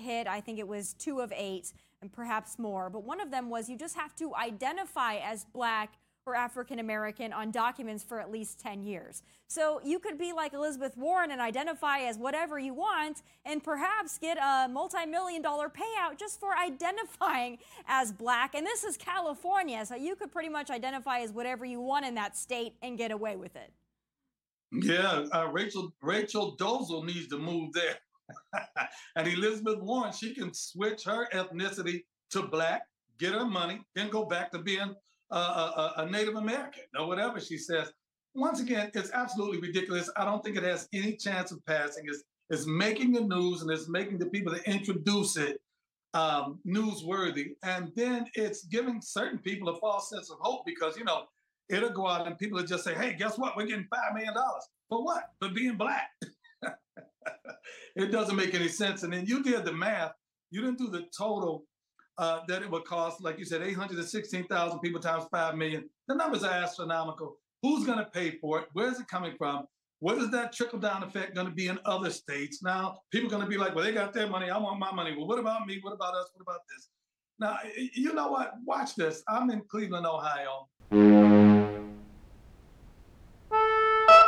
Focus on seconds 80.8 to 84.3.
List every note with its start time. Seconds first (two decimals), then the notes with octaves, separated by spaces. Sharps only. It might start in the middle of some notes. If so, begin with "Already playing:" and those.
80.90 G#2
83.52 A4
84.08 E5